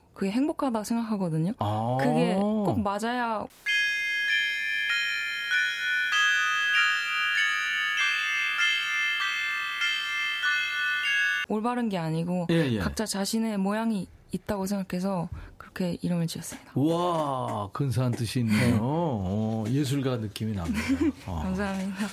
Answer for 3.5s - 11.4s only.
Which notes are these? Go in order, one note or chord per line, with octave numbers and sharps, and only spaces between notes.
G#6 C7 D#7 G7
A6 D7 G7
F6 A#6 D#7 G7
F#6 A6 D7
D#6 G#6 B6 E7 G7
F6 A#6 D7 F7
A6 C#7 F#7
D6 G6 C7 E7 G7
F6 A6 C7 E7 G7
D6 G6 B6
F6 A6 C7 E7 G7
D6 F#6 A6
G#6 C#7 F7